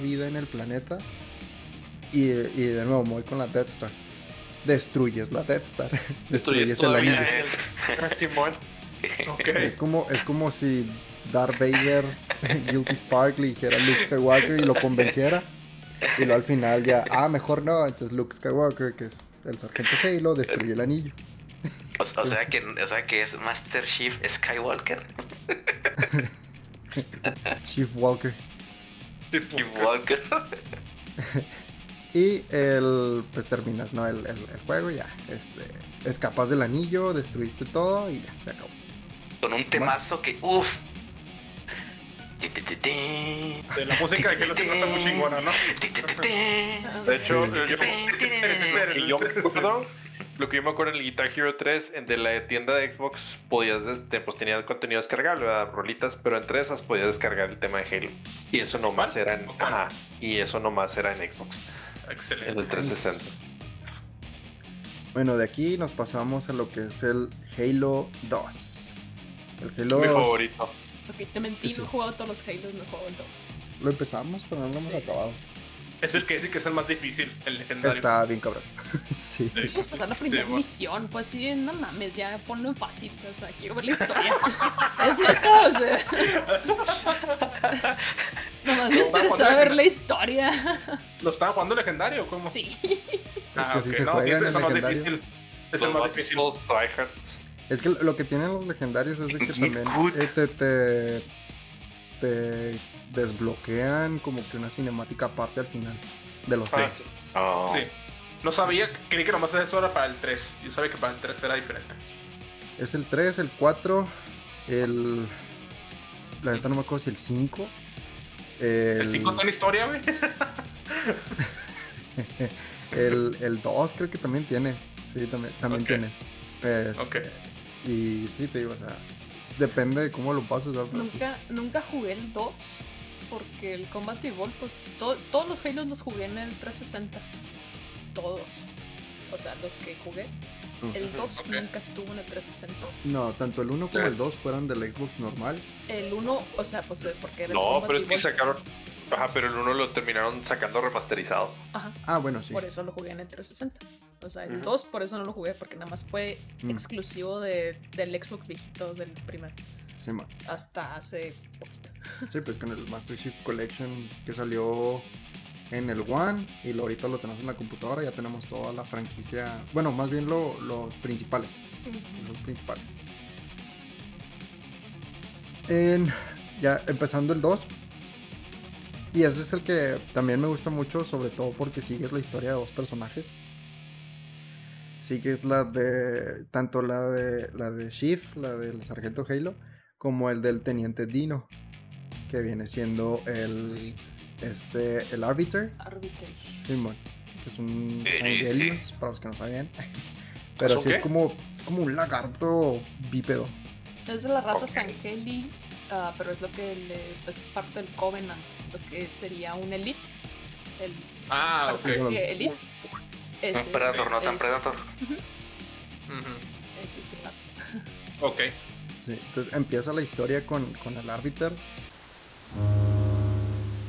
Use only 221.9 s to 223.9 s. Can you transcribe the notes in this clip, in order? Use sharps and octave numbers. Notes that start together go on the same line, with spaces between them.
D2 G#2